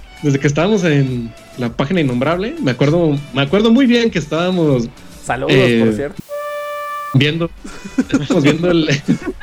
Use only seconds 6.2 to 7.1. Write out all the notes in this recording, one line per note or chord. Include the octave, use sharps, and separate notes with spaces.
D5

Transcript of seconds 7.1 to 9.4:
viendo, estábamos viendo el,